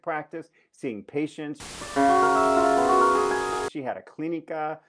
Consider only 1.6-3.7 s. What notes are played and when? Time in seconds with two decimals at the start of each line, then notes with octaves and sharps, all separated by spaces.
1.81 D5
1.96 C#3
2.09 F#4
2.22 A#4
2.35 E5
2.57 F4
2.77 B3
2.89 F#4
3.01 A#4
3.15 G#4
3.31 G#5
3.53 G#4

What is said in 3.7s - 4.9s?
She had a clinica,